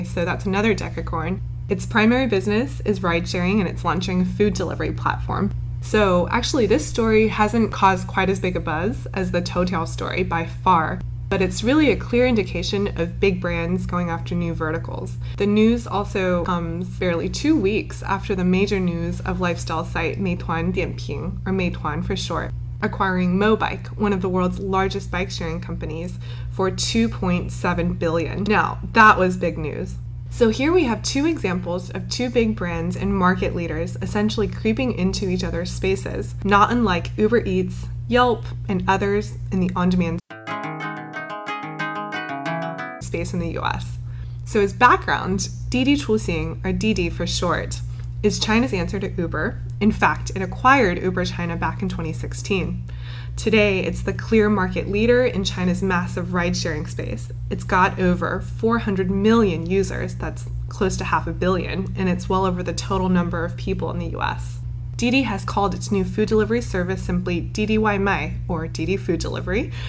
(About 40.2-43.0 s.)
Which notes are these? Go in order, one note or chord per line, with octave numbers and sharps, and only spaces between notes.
A2
G#3 C#4 E4 G#4
D#3
G#3 D#4 F#4 A4
B2
A3 D#4
G#3
C#4 G#4 D#5
D#3
G#3 D#4 G#4
G#3
D#4 F#4 B4
C#3
E3 A3 E4
F#3
B3 E4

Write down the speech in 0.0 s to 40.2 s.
So that's another decacorn. Its primary business is ride sharing and it's launching a food delivery platform. So, actually, this story hasn't caused quite as big a buzz as the Toutiao story by far, but it's really a clear indication of big brands going after new verticals. The news also comes barely two weeks after the major news of lifestyle site Meituan Dianping, or Meituan for short, acquiring Mobike, one of the world's largest bike sharing companies, for 2.7 billion. Now, that was big news. So here we have two examples of two big brands and market leaders essentially creeping into each other's spaces, not unlike Uber Eats, Yelp, and others in the on demand